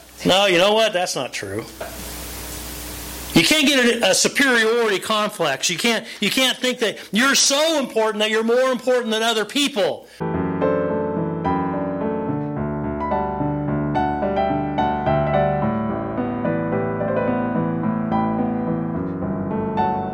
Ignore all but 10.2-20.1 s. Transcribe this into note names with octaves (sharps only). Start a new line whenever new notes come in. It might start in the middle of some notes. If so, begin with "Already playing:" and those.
Already playing: F#2 E3 A3 G4 B4
F#2
D4 A4 C5
A3
E3
F#2 G5 B5
D4
A3
D3
D2
D2
B5
G3 F#5 A5
D3
D2
D2 F#5 A5
G3
E5 G5
D3
D2 F#5 A5
D2 E5 G5
E5
G3 D5 F#5
A2
A1
B3
E3 B4 D5
A2 G4 B4
A1 D5
C5
B4 D5
B3
E3
A2
A1 G5 B5
B3
E3
F#2
G1
A3
F#3 F#5 A5